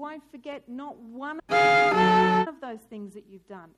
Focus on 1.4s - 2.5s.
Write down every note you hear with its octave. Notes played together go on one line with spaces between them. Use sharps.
G#4 F5
F#3 A4